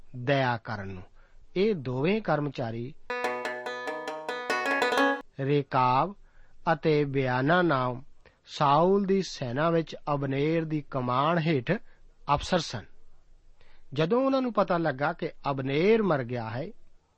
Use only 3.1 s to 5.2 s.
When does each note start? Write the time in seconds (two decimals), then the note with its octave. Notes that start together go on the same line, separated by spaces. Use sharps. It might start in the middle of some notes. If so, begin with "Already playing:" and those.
Already playing: B3
3.24 B2
3.45 B2
3.66 B3
3.87 D#3
4.08 D#3
4.29 B3
4.50 B2 F#4
4.66 C#4
4.71 B2
4.82 B3
4.92 B3
4.97 C#4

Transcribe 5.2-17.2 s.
ਰੇਕਾਬ ਅਤੇ ਬਿਆਨਾ ਨਾਮ ਸਾਊਲ ਦੀ ਸੈਨਾ ਵਿੱਚ ਅਬਨੇਰ ਦੀ ਕਮਾਨ ਹੇਠ ਅਫਸਰ ਸਨ। ਜਦੋਂ ਉਹਨਾਂ ਨੂੰ ਪਤਾ ਲੱਗਾ ਕਿ ਅਬਨੇਰ ਮਰ ਗਿਆ ਹੈ